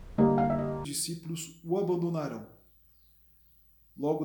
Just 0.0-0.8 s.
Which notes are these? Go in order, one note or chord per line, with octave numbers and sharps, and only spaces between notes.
D3 G3 A#3 D#5
F5
E5
D#5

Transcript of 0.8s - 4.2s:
discípulos o abandonarão. Logo